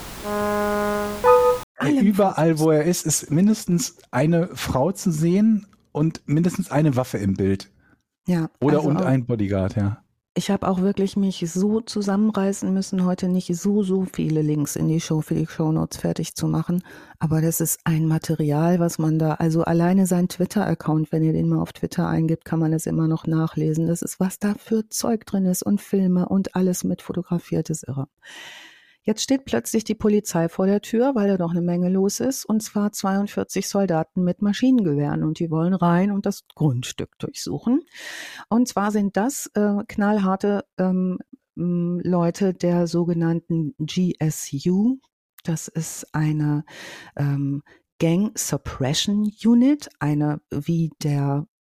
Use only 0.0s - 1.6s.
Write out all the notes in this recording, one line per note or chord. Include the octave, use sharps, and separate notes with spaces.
G#3
B4 A5 D#6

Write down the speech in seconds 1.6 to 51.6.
allem überall, Fotos. wo er ist, ist mindestens eine Frau zu sehen und mindestens eine Waffe im Bild. Ja. Oder also und ein Bodyguard, ja ich habe auch wirklich mich so zusammenreißen müssen, heute nicht so, so viele Links in die Show für die Show Notes fertig zu machen. Aber das ist ein Material, was man da, also alleine sein Twitter-Account, wenn ihr den mal auf Twitter eingibt, kann man es immer noch nachlesen. Das ist, was da für Zeug drin ist und Filme und alles mit fotografiert ist irre. Jetzt steht plötzlich die Polizei vor der Tür, weil da doch eine Menge los ist, und zwar 42 Soldaten mit Maschinengewehren und die wollen rein und das Grundstück durchsuchen. Und zwar sind das äh, knallharte ähm, Leute der sogenannten GSU. Das ist eine ähm, Gang Suppression Unit, eine, wie der